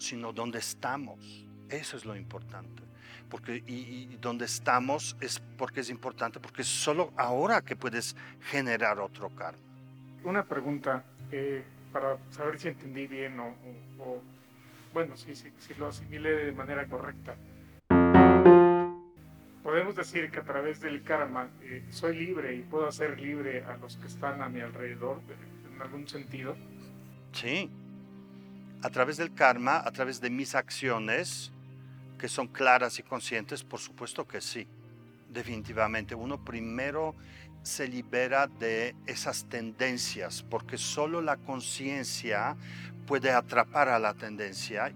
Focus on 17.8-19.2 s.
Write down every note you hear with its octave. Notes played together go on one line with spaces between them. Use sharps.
F2
F2 F#3 F#4
F3 F4